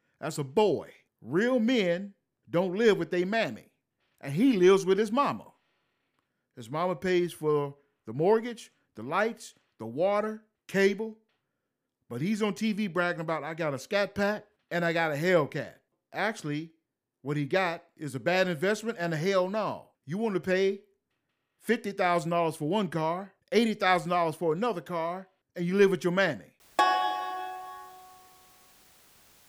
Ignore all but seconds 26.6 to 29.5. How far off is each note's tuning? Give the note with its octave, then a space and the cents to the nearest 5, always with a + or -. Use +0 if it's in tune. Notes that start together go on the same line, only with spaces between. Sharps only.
F#4 +0 G#5 +10